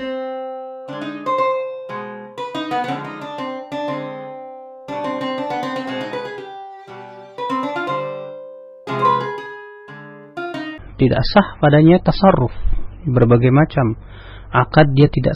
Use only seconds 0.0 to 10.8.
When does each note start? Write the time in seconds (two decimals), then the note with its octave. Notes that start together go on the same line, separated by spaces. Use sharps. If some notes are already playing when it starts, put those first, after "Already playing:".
Already playing: C4
0.88 D3 G#3 D4
1.01 D#4
1.26 C5
1.38 C5
1.89 B2 G#3
2.38 B4
2.55 D#4
2.71 B3
2.84 B3
2.88 D3 F3 G#3 C4
3.04 D#4
3.21 D4
3.38 C4
3.72 D4
3.88 D3 G#3 C4
4.88 B2 G3 D4
5.04 C4
5.21 C4
5.38 D4
5.50 B3
5.63 C4
5.76 C4
5.87 B2 G#3 C4
6.01 D#4
6.13 B4
6.25 G#4
6.38 G4
6.87 B2 G3
7.38 B4
7.50 C4
7.63 D4
7.76 F4
7.87 D3 G3 C5
8.87 C3 F3 G#3 G#4
8.99 C5
9.05 B4
9.20 G#4
9.38 G#4
9.88 D3 G#3
10.37 F4
10.54 D#4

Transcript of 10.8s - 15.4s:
tidak sah padanya tasarruf. Berbagai macam akad dia tidak